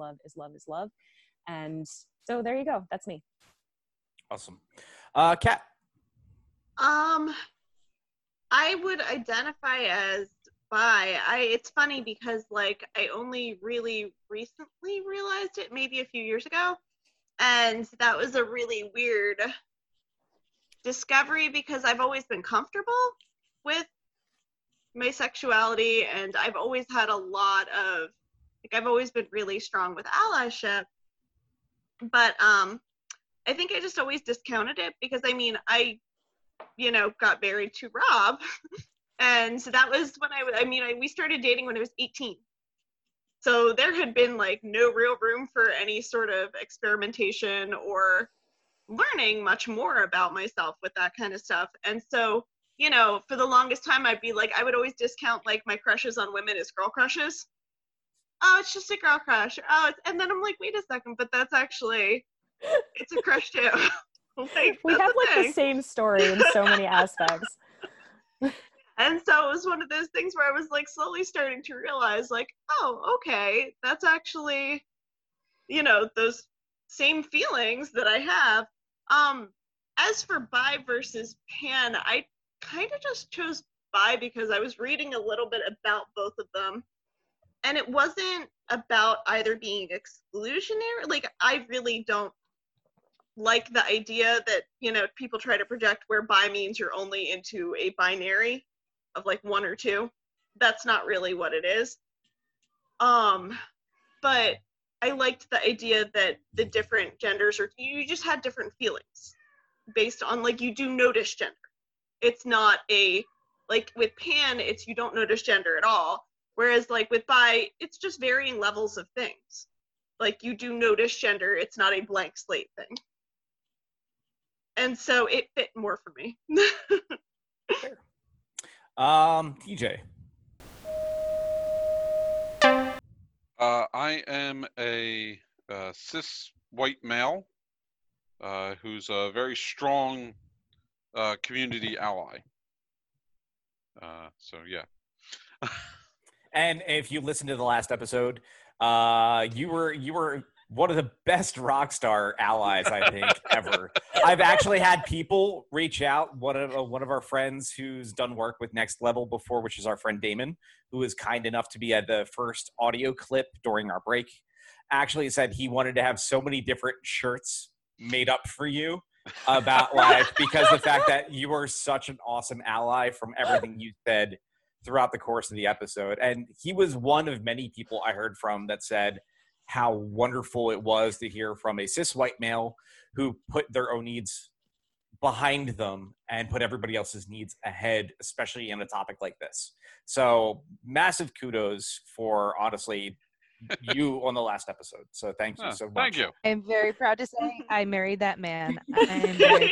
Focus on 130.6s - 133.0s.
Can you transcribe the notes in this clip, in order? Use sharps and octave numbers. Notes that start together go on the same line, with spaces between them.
D#5
C4 D5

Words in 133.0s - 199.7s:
Uh, I am a uh, cis white male uh, who's a very strong uh, community ally. Uh, so yeah. And if you listened to the last episode, uh, you were you were one of the best rock star allies I think ever. I've actually had people reach out. One of uh, one of our friends who's done work with Next Level before, which is our friend Damon, who was kind enough to be at the first audio clip during our break. Actually, said he wanted to have so many different shirts made up for you about life because the fact that you were such an awesome ally from everything you said throughout the course of the episode. And he was one of many people I heard from that said how wonderful it was to hear from a cis white male who put their own needs behind them and put everybody else's needs ahead, especially in a topic like this. So, massive kudos for honestly you on the last episode. So, thank you Ah, so much. thank you. I'm very proud to say I married that man. I am very